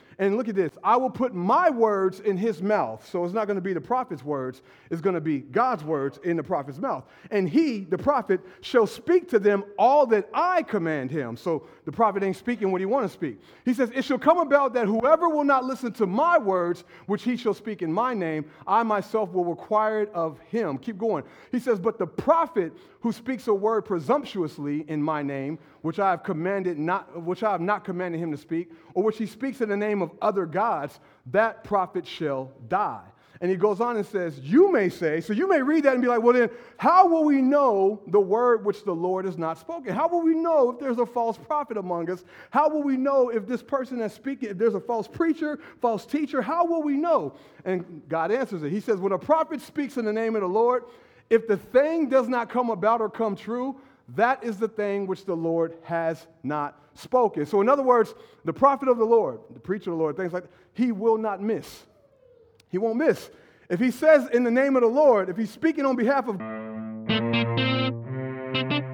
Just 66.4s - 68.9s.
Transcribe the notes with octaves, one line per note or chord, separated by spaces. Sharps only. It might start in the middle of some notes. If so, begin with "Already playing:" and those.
Already playing: A2
A#2 A3
A#3
C4
C3
C4
D4